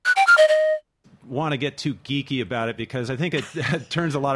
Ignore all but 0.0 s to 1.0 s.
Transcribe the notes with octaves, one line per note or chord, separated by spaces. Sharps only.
F#6
G5
F6
D#5
D#5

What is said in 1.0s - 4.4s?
want to get too geeky about it because I think it, it turns a lot